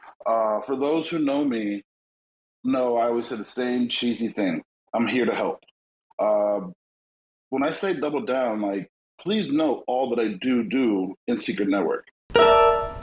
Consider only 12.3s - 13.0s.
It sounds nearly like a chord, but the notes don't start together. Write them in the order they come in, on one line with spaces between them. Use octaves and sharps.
A#4 E5 A5 D5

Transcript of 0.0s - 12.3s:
uh, for those who know me, know I always say the same cheesy thing. I'm here to help. Uh, when I say double down, like please note all that I do do in Secret Network.